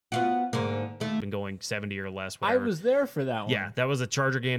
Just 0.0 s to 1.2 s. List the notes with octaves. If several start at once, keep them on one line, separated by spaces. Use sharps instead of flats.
B3 F4 F#4
G#2 D3 A#3
D#2 A3